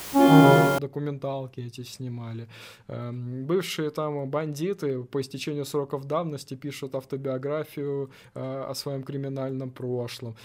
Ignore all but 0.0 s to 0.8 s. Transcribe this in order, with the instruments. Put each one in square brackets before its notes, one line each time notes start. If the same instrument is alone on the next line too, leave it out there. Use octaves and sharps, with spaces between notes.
[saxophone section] F#3 A#3 F4 [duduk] C#4
[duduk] D#3
C#3